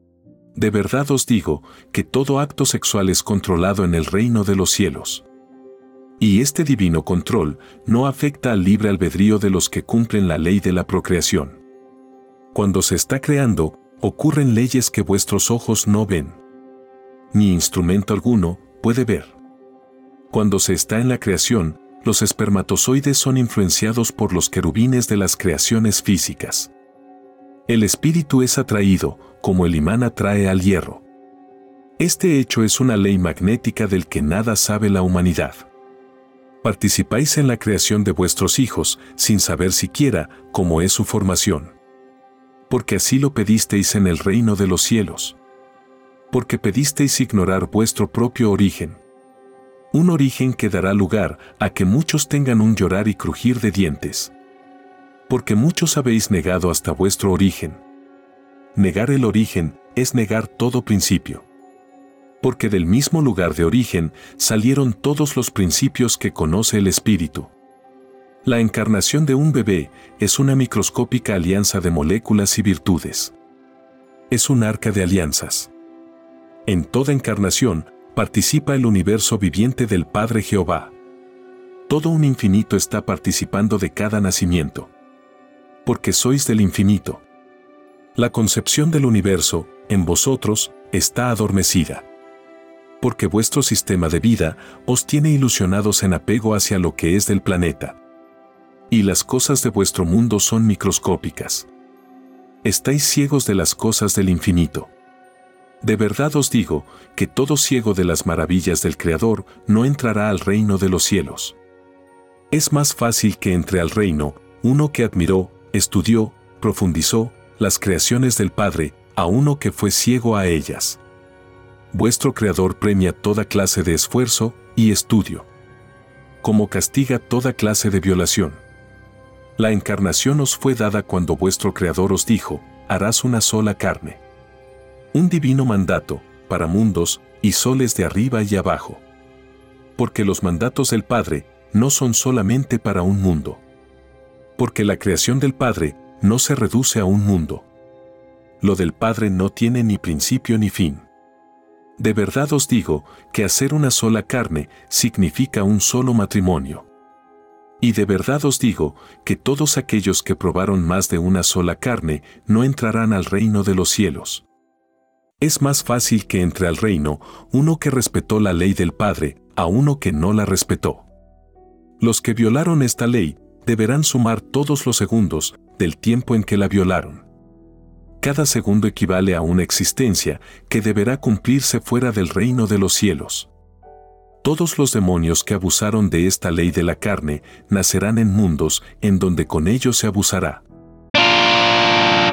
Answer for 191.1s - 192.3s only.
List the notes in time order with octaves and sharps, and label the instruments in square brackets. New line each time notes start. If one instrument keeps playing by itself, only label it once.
[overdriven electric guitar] D4 F4